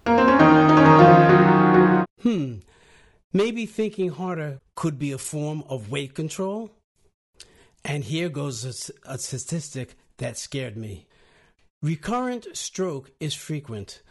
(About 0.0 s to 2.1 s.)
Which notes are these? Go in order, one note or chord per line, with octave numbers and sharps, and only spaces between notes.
A#3
C4
C#4
D#3 D#4
D#4
C#4
D#3 D#4
F3 F4
F#3 F#4
F#3 F#4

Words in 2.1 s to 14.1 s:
hmm, maybe thinking harder could be a form of weight control? And here goes a, a statistic that scared me. Recurrent stroke is frequent.